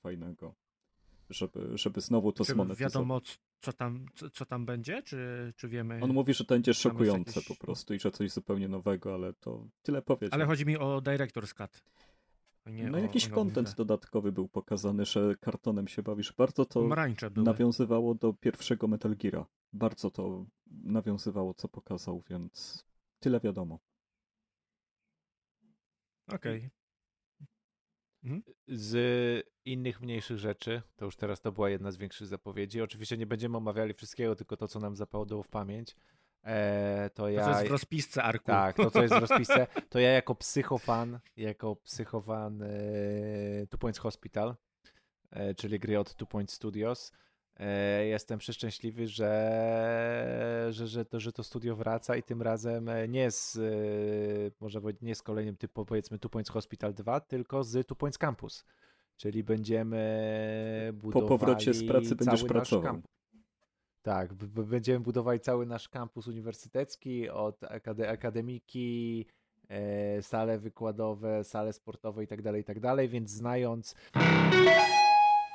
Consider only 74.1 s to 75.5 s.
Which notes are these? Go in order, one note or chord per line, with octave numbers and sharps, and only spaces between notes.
C2 E3
F#4
E5
G#5